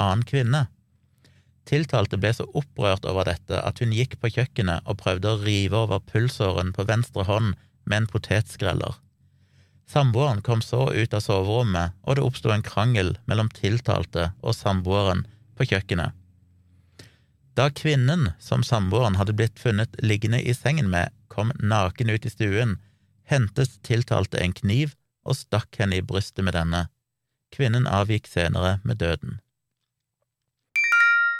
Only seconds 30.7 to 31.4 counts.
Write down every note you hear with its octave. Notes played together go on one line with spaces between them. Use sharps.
D7
A#6
F6
A#6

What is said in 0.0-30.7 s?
annen kvinne. Tiltalte ble så opprørt over dette at hun gikk på kjøkkenet og prøvde å rive over pulsåren på venstre hånd med en potetskreller. Samboeren kom så ut av soverommet, og det oppsto en krangel mellom tiltalte og samboeren på kjøkkenet. Da kvinnen som samboeren hadde blitt funnet liggende i sengen med, kom naken ut i stuen, hentet tiltalte en kniv og stakk henne i brystet med denne. Kvinnen avgikk senere med døden.